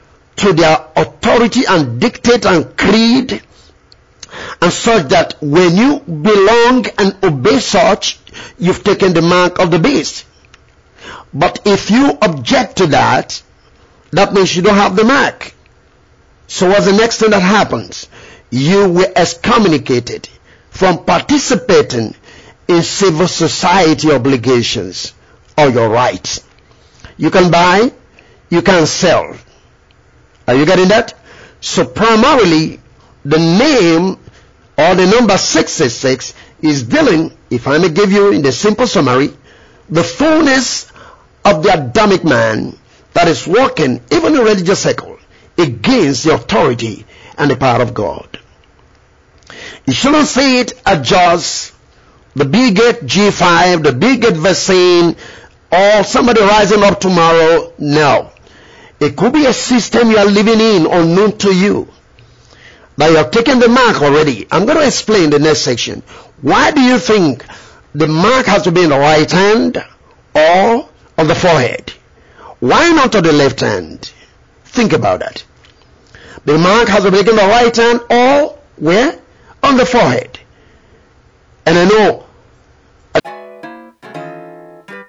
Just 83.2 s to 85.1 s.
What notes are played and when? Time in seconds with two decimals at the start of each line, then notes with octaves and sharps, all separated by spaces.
83.25 G#3 F#4 B4 D5 E5 G#5
83.63 A#3 E4 C5
84.02 B2 F#3 G#3 A3
84.14 D#3 E3 C#4 F4 A4 D#5
84.88 G3 G4 B4